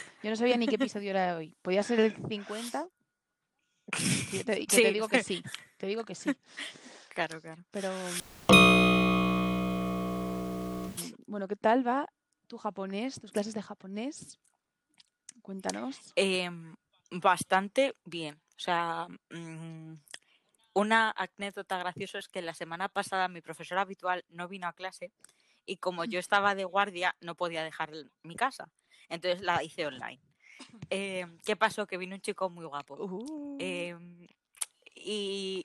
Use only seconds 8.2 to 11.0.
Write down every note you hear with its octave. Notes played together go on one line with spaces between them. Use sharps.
B1 D#6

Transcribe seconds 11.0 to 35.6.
bueno, ¿qué tal va tu japonés, tus clases de japonés? Cuéntanos. Em, bastante bien. O sea, mm, una anécdota graciosa es que la semana pasada mi profesora habitual no vino a clase y como yo estaba de guardia no podía dejar mi casa. Entonces la hice online. Em, ¿Qué pasó? Que vino un chico muy guapo. Uh, Em, y,